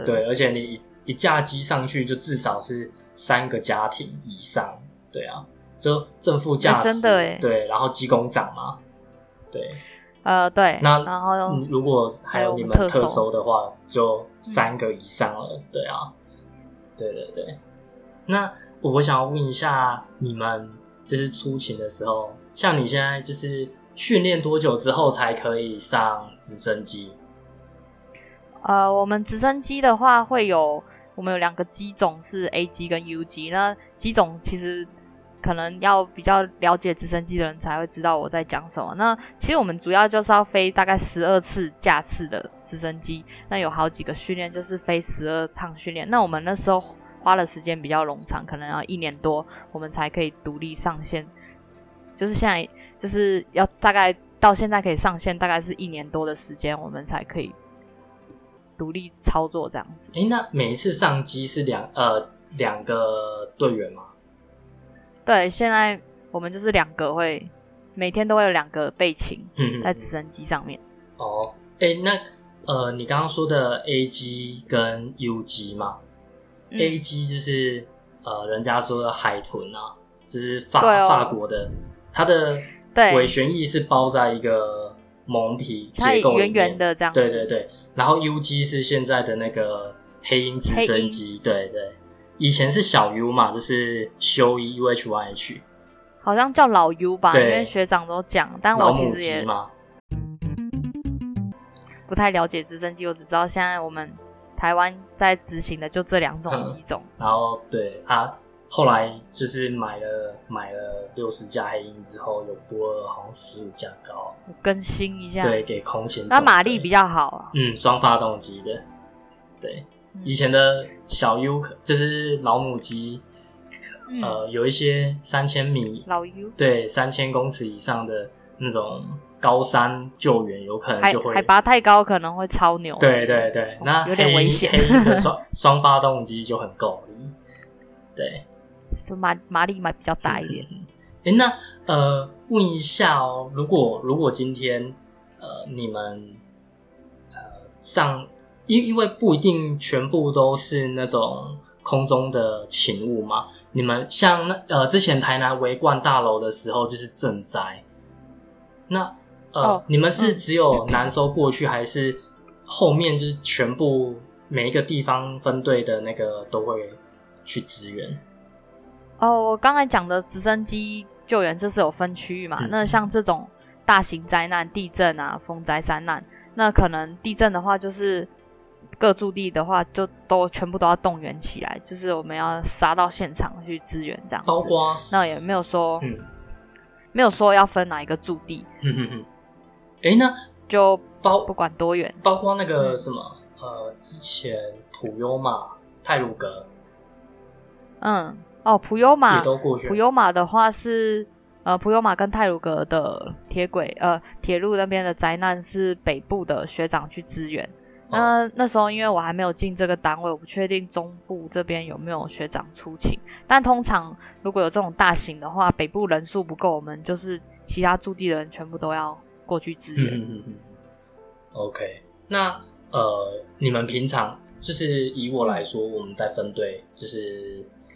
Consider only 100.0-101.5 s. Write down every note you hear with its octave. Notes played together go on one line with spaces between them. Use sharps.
B1 A2 D#3
G1 G2 D3 E3
A#3
D2 D3 C4
B3
D4
C2 C3 C#4
B3
A2 G3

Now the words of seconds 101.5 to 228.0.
不太了解直升机，我只知道现在我们台湾在执行的就这两种嗯机种。然后对他后来就是买了买了六十架黑鹰之后，有拨了好像十五架高，我更新一下，对，给空前。那马力比较好啊。嗯双发动机的，对，嗯。以前的小 U 可就是老母机，嗯。呃，有一些三千米老 U 对三千公尺以上的那种 高山救援，有可能就会海拔太高可能会超牛。对对对，那有点黑危险。黑鹰的双 双发动机就很够力，对。就马马力嘛比较大一点。哎、那呃，问一下哦，如果如果今天呃你们呃上，因因为不一定全部都是那种空中的勤务嘛，你们像那呃之前台南围冠大楼的时候就是赈灾，那呃、哦你们是只有南收过去，还是后面就是全部每一个地方分队的那个都会去支援？哦，我刚才讲的直升机救援，这是有分区域嘛？嗯那像这种大型灾难，地震啊、风灾、山难，那可能地震的话，就是各驻地的话，就都全部都要动员起来，就是我们要杀到现场去支援这样子。包括那也没有说、嗯没有说要分哪一个驻地，嗯嗯嗯，哎、那就包不管多远。包括那个什么呃，之前普悠玛、泰鲁格嗯，哦，普悠玛也，都过去普，悠玛的话是呃，普悠玛跟泰鲁格的铁轨呃铁路那边的灾难是北部的学长去支援。哦那那时候因为我还没有进这个单位，我不确定中部这边有没有学长出勤。但通常如果有这种大型的话，北部人数不够，我们就是其他驻地的人全部都要过去支援。嗯嗯嗯嗯，OK，那呃，你们平常就是以我来说，我们在分队就是